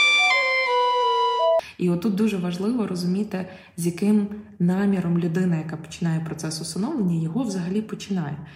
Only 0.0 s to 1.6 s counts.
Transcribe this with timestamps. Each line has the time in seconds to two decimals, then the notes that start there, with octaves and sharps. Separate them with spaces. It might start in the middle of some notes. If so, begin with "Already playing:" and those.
Already playing: D6
0.18 F#5
0.30 C#5 C6
0.42 C5
0.66 B4 B5
0.93 B4
1.02 A#4
1.39 E5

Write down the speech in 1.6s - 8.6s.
І отут дуже важливо розуміти, з яким наміром людина, яка починає процес усиновлення, його взагалі починає.